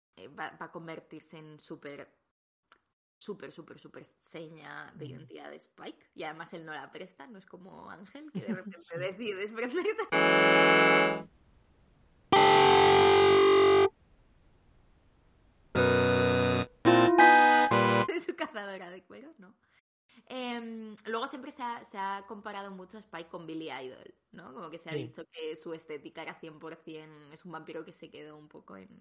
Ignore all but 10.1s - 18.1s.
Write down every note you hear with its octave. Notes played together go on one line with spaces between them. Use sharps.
E3 F#3 G#3 C#4 A4
G4 A4
F#2 B2 A#4 B4 D#6
A#2 C4 E4 F4 A5
B3 D#4 B4 G#5 G6 B6
A#2 G3 B4 C6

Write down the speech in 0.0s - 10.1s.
eh, va, va a convertirse en súper, súper, súper, súper seña de identidad de Spike. Y además él no la presta, no es como Ángel, que de repente decide desprenderse